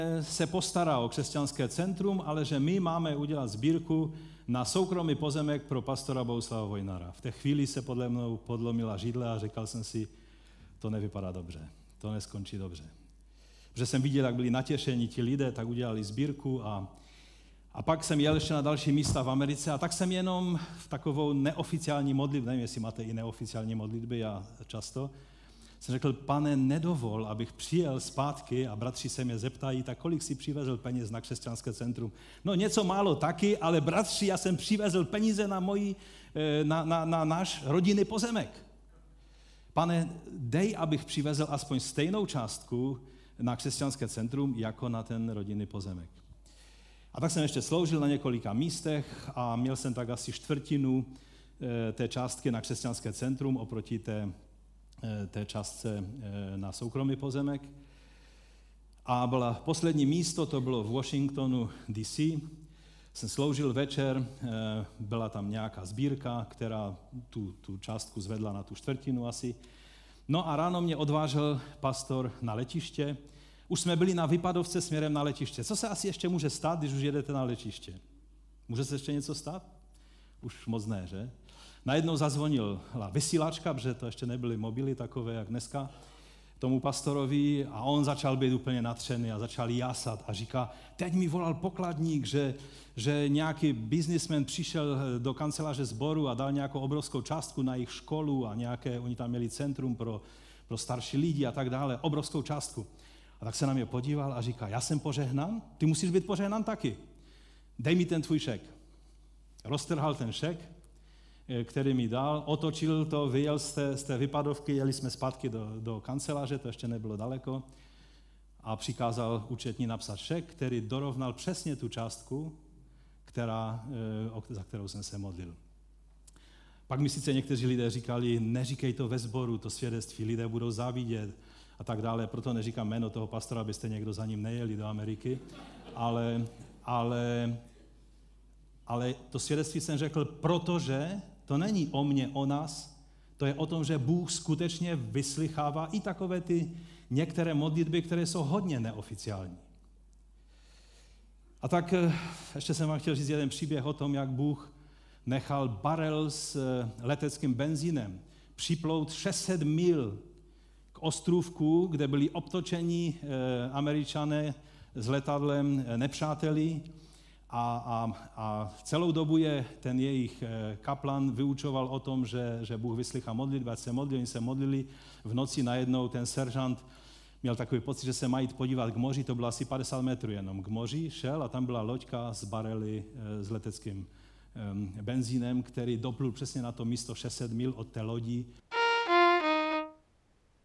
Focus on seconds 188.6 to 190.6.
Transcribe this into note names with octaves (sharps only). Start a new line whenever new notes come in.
A#4
F4
D#4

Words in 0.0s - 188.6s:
se postará o křesťanské centrum, ale že my máme udělat sbírku na soukromý pozemek pro pastora Bouslava Vojnara. V té chvíli se podle mnou podlomila židle a říkal jsem si, to nevypadá dobře, to neskončí dobře. Protože jsem viděl, jak byli natěšeni ti lidé, tak udělali sbírku a a pak jsem jel ještě na další místa v Americe a tak jsem jenom v takovou neoficiální modlitbu, nevím, jestli máte i neoficiální modlitby, já často, jsem řekl, pane, nedovol, abych přijel zpátky a bratři se mě zeptají, tak kolik si přivezl peněz na křesťanské centrum? No něco málo taky, ale bratři, já jsem přivezl peníze na, moji, eh, na, na, na náš rodinný pozemek. Pane, dej, abych přivezl aspoň stejnou částku na křesťanské centrum, jako na ten rodinný pozemek. A tak jsem ještě sloužil na několika místech a měl jsem tak asi čtvrtinu eh, té částky na křesťanské centrum oproti té, té částce eh, na soukromý pozemek. A byla poslední místo, to bylo v Washingtonu DC. Jsem sloužil večer, byla tam nějaká sbírka, která tu, tu částku zvedla na tu čtvrtinu asi. No a ráno mě odvážel pastor na letiště, už jsme byli na vypadovce směrem na letiště. Co se asi ještě může stát, když už jedete na letiště? Může se ještě něco stát? Už moc ne, že? Najednou zazvonila vysílačka, protože to ještě nebyly mobily takové, jak dneska, tomu pastorovi a on začal být úplně natřený a začal jásat a říká, teď mi volal pokladník, že, že nějaký biznismen přišel do kanceláře sboru a dal nějakou obrovskou částku na jejich školu a nějaké, oni tam měli centrum pro, pro starší lidi a tak dále, obrovskou částku. A tak se na mě podíval a říká, já jsem požehnan, ty musíš být požehnan taky. Dej mi ten tvůj šek. Roztrhal ten šek, který mi dal, otočil to, vyjel z té, z té vypadovky, jeli jsme zpátky do, do kanceláře, to ještě nebylo daleko, a přikázal účetní napsat šek, který dorovnal přesně tu částku, která, eh, za kterou jsem se modlil. Pak mi sice někteří lidé říkali, neříkej to ve sboru, to svědectví, lidé budou závidět, a tak dále. Proto neříkám jméno toho pastora, abyste někdo za ním nejeli do Ameriky. Ale, ale, ale to svědectví jsem řekl, protože to není o mně, o nás, to je o tom, že Bůh skutečně vyslychává i takové ty některé modlitby, které jsou hodně neoficiální. A tak eh, ještě jsem vám chtěl říct jeden příběh o tom, jak Bůh nechal barel s eh, leteckým benzínem připlout 600 mil ostrůvku, kde byli obtočeni eh, američané s letadlem nepřáteli a, a, a celou dobu je ten jejich eh, kaplan vyučoval o tom, že, že Bůh vyslychá modlitby, ať se modlili, oni se modlili. V noci najednou ten seržant měl takový pocit, že se mají podívat k moři, to bylo asi 50 metrů jenom k moři, šel a tam byla loďka s barely eh, s leteckým benzínem, který doplul přesně na to místo 600 mil od té lodi,